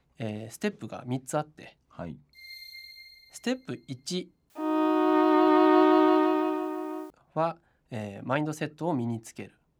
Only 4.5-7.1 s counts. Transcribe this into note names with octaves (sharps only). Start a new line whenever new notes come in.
D#4 F#4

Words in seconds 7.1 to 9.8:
は、えーマインドセットを身につける。